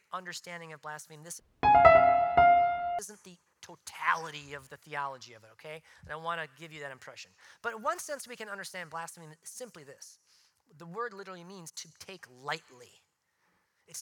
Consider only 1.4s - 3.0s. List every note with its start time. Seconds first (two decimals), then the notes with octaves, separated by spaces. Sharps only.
1.63 G#5
1.75 F5
1.85 E5
1.95 F5
2.37 F5